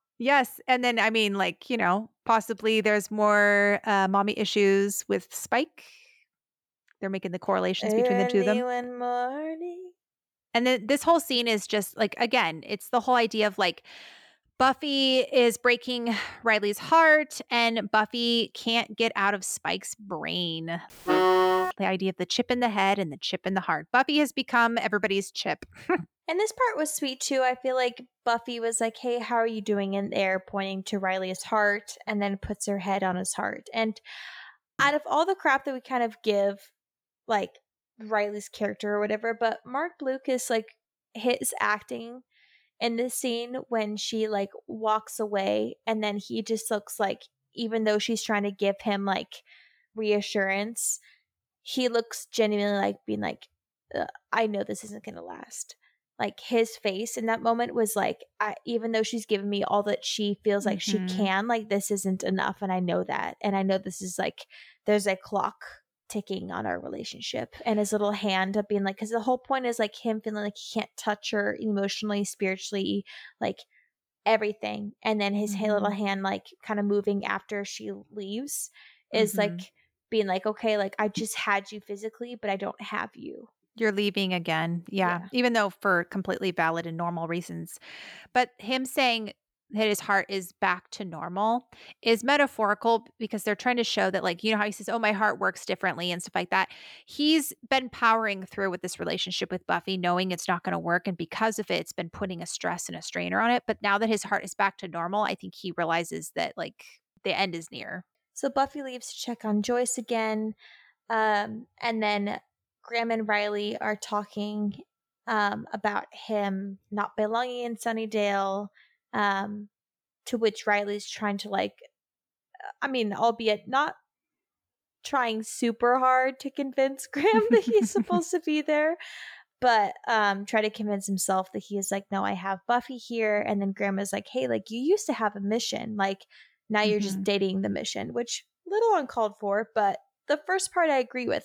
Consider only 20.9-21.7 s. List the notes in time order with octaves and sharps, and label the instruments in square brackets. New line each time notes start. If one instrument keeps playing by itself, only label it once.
[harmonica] D#3 F#3 [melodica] F#4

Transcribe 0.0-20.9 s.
yes. And then, I mean, like, you know, possibly there's more uh, mommy issues with Spike. They're making the correlations between the two of them. Morning. And then this whole scene is just like, again, it's the whole idea of like Buffy is breaking Riley's heart, and Buffy can't get out of Spike's brain.